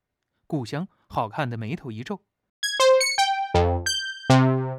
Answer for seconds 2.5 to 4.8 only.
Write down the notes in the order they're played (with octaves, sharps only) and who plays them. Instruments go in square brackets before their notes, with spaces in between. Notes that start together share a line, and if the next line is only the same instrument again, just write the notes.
[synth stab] G#6
C5
C#7
G5
F2
G6
C3